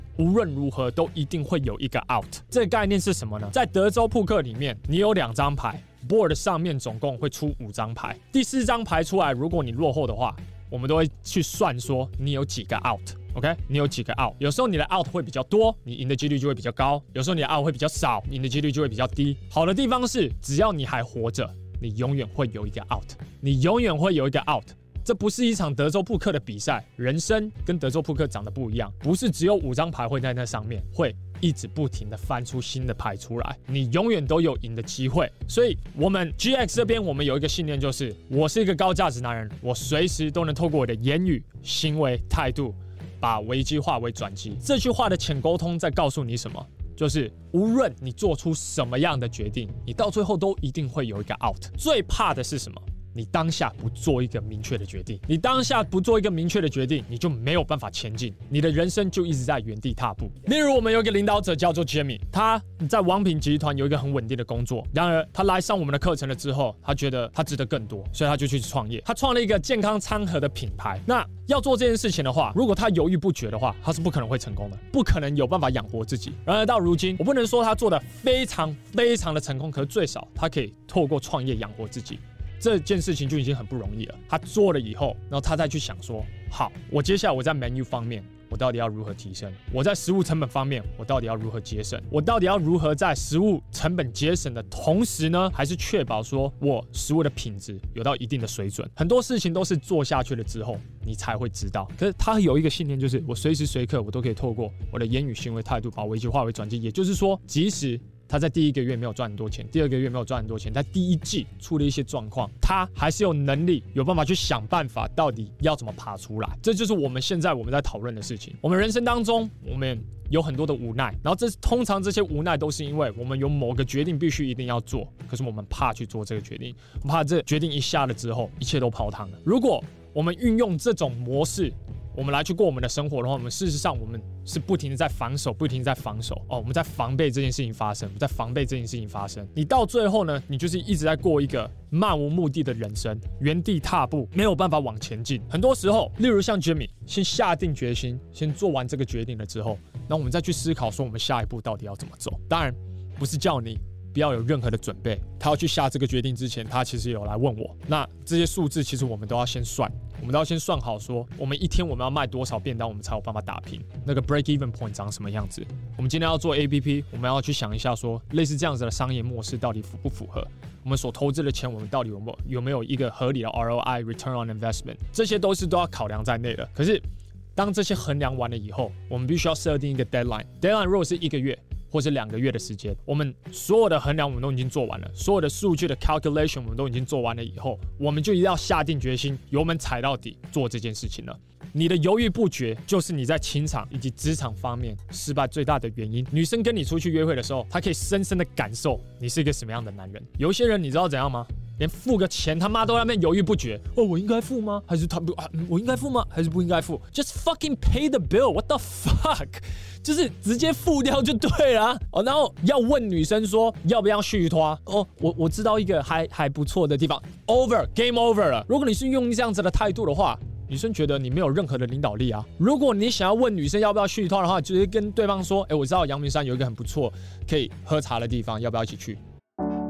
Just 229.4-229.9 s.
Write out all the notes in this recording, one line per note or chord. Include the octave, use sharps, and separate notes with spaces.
D2 D3 F#3 D4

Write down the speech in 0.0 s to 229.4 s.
无论如何，都一定会有一个 out。这个概念是什么呢？在德州扑克里面，你有两张牌，board 上面总共会出五张牌。第四张牌出来，如果你落后的话，我们都会去算说你有几个 out。OK，你有几个 out？有时候你的 out 会比较多，你赢的几率就会比较高；有时候你的 out 会比较少，赢的几率就会比较低。好的地方是，只要你还活着，你永远会有一个 out，你永远会有一个 out。这不是一场德州扑克的比赛，人生跟德州扑克长得不一样，不是只有五张牌会在那上面，会一直不停的翻出新的牌出来，你永远都有赢的机会。所以，我们 GX 这边我们有一个信念，就是我是一个高价值男人，我随时都能透过我的言语、行为、态度，把危机化为转机。这句话的潜沟通在告诉你什么？就是无论你做出什么样的决定，你到最后都一定会有一个 out。最怕的是什么？你当下不做一个明确的决定，你当下不做一个明确的决定，你就没有办法前进，你的人生就一直在原地踏步。例如，我们有一个领导者叫做 Jimmy，他在王品集团有一个很稳定的工作。然而，他来上我们的课程了之后，他觉得他值得更多，所以他就去创业。他创了一个健康餐盒的品牌。那要做这件事情的话，如果他犹豫不决的话，他是不可能会成功的，不可能有办法养活自己。然而到如今，我不能说他做的非常非常的成功，可是最少他可以透过创业养活自己。这件事情就已经很不容易了。他做了以后，然后他再去想说：好，我接下来我在 menu 方面，我到底要如何提升？我在食物成本方面，我到底要如何节省？我到底要如何在食物成本节省的同时呢，还是确保说我食物的品质有到一定的水准？很多事情都是做下去了之后，你才会知道。可是他有一个信念，就是我随时随刻我都可以透过我的言语、行为、态度，把危机化为转机。也就是说，即使他在第一个月没有赚很多钱，第二个月没有赚很多钱，他第一季出了一些状况，他还是有能力、有办法去想办法，到底要怎么爬出来。这就是我们现在我们在讨论的事情。我们人生当中，我们有很多的无奈，然后这通常这些无奈都是因为我们有某个决定必须一定要做，可是我们怕去做这个决定，怕这决定一下了之后，一切都泡汤了。如果我们运用这种模式，我们来去过我们的生活的话，我们事实上我们是不停的在防守，不停地在防守哦，我们在防备这件事情发生，我们在防备这件事情发生。你到最后呢，你就是一直在过一个漫无目的的人生，原地踏步，没有办法往前进。很多时候，例如像 Jimmy，先下定决心，先做完这个决定了之后，那我们再去思考说，我们下一步到底要怎么走。当然，不是叫你。不要有任何的准备。他要去下这个决定之前，他其实有来问我。那这些数字其实我们都要先算，我们都要先算好，说我们一天我们要卖多少便当，我们才有办法打平那个 break even point 长什么样子。我们今天要做 APP，我们要去想一下，说类似这样子的商业模式到底符不符合 我们所投资的钱，我们到底有没有有没有一个合理的 ROI return on investment，这些都是都要考量在内的。可是 当这些衡量完了以后，我们必须要设定一个 deadline。deadline 如果是一个月。或是两个月的时间，我们所有的衡量我们都已经做完了，所有的数据的 calculation 我们都已经做完了以后，我们就一定要下定决心，油门踩到底做这件事情了。你的犹豫不决，就是你在情场以及职场方面失败最大的原因。女生跟你出去约会的时候，她可以深深的感受你是一个什么样的男人。有些人你知道怎样吗？连付个钱他妈都在那边犹豫不决。哦，我应该付吗？还是他不啊？我应该付吗？还是不应该付？Just fucking pay the bill. What the fuck？就是直接付掉就对了哦。然后要问女生说要不要续拖哦。我我知道一个还还不错的地方。Over game over 了。如果你是用这样子的态度的话，女生觉得你没有任何的领导力啊。如果你想要问女生要不要续拖的话，直接跟对方说：哎，我知道阳明山有一个很不错可以喝茶的地方，要不要一起去？